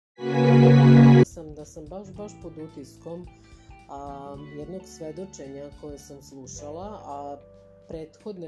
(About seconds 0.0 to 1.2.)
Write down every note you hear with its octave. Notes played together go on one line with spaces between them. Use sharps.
C#3 A#3 F#4 B4 G#5 B6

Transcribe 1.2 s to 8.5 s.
sam da sam baš, baš pod utiskom a, jednog svedočenja koje sam slušala, a prethodne